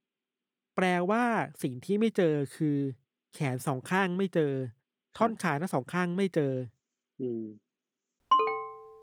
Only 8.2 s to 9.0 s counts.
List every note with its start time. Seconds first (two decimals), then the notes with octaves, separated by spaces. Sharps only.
8.31 C6
8.39 A4
8.47 G5